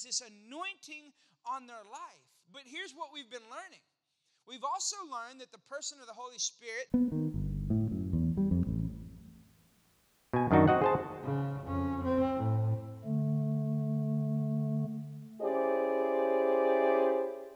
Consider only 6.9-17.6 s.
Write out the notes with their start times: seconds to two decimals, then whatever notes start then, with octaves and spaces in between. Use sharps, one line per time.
6.94 B3
7.12 D#3
7.34 G1
7.70 A2
7.91 F#2
8.13 E2
8.37 G3
8.51 F2
8.67 A1
10.33 B2 G#5
10.51 F#2 D#3 D4 D#4 F#4
10.68 C4 F#4 D#5 F#5
10.82 G#4 C5 A5
11.23 C#3
11.63 F2 C#4
12.04 C4
12.36 A2
13.04 D3 A3
15.42 C#4 E4 G4 G#4 C5 D5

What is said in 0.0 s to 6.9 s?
this anointing on their life. But here's what we've been learning we've also learned that the person of the Holy Spirit,